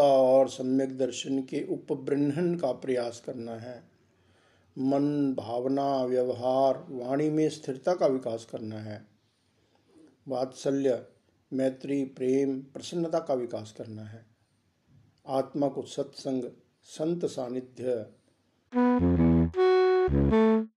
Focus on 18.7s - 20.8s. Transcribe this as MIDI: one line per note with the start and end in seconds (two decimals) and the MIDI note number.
18.75 18.98 59
19.00 19.13 41
19.17 19.43 40
19.56 20.06 66
20.09 20.28 37
20.31 20.58 57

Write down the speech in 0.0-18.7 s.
और सम्यक दर्शन के उपब्रहण का प्रयास करना है। मन, भावना, व्यवहार, वाणी में स्थिरता का विकास करना है। वात्सल्य, मैत्री, प्रेम, प्रसन्नता का विकास करना है। आत्मा को सत्संग, संत सानिध्य,